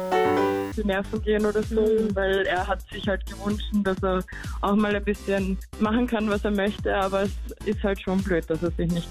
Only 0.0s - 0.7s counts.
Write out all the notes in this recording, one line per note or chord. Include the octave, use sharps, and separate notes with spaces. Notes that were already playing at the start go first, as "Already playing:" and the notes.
Already playing: F#3
F#4 A4
G2
G4 B4